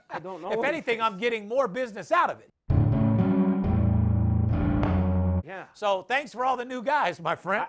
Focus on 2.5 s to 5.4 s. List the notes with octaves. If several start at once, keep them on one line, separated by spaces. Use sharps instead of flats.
F2 A2 D3
A2 C#3 A3
F#3 G3 B3 C#4
E2 A2 G3
E1 A1 G2
F2 F#3